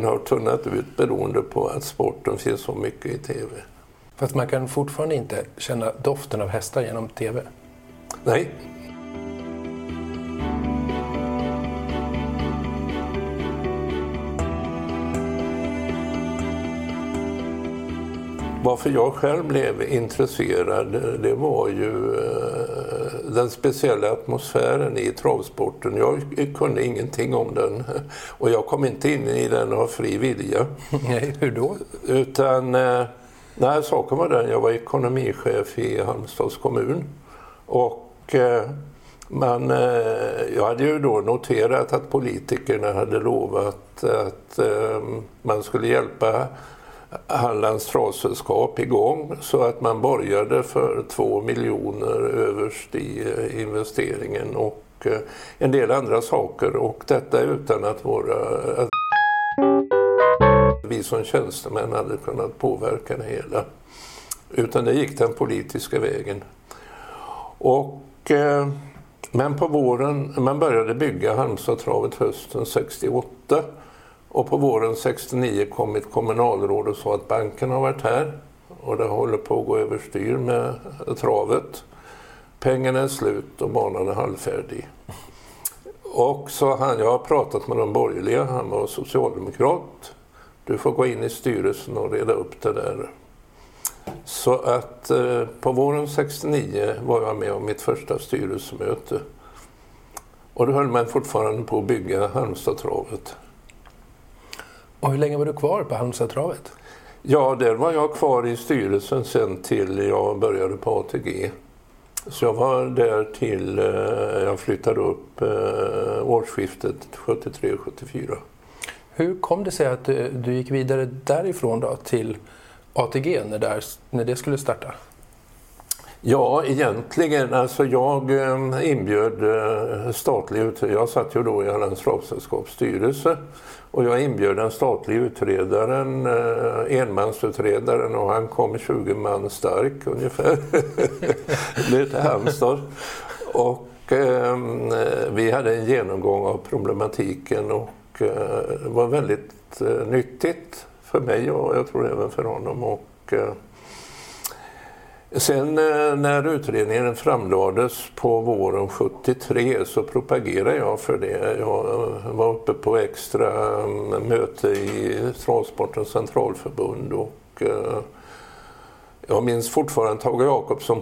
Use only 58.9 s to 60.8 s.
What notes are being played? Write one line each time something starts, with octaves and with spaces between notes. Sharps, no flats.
D#6
G#5 G#6
C#4 G4
G4 B4
B4 D#5 C6
C2 A4 C5 C#5 A5 C#6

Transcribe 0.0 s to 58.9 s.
har tunnat ut beroende på att sporten finns så mycket i TV. Fast man kan fortfarande inte känna doften av hästar genom TV? Nej, Varför jag själv blev intresserad det var ju eh, den speciella atmosfären i travsporten. Jag kunde ingenting om den och jag kom inte in i den av fri vilja. Nej, hur då? Utan, eh, nej, saken var den, jag var ekonomichef i Halmstads kommun och eh, man, jag hade ju då noterat att politikerna hade lovat att man skulle hjälpa Hallands travsällskap igång så att man började för två miljoner överst i eh, investeringen och eh, en del andra saker och detta utan att, våra, att